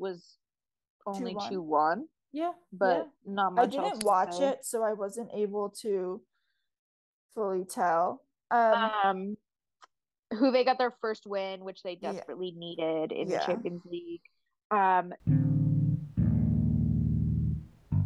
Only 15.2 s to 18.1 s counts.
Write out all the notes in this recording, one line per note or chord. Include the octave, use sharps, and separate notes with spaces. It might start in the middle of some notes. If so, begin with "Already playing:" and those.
A1 D3 C4
A#1 D#2 G#2
G1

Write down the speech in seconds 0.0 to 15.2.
was only 2-1. Yeah. But yeah. not much. I didn't watch it, so I wasn't able to fully tell. Um, um Juve got their first win, which they desperately yeah. needed in yeah. the Champions League. Um,